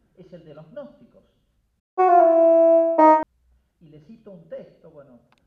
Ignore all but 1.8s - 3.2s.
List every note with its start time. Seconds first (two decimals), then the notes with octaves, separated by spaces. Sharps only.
1.98 F#4
2.09 F4
2.20 E4
2.98 D#4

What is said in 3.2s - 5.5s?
Y le cito un texto, bueno,